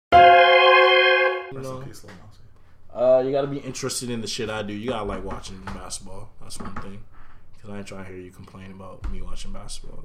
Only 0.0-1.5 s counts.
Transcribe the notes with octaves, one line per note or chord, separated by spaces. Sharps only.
F#4 C5 F5 G#5 C6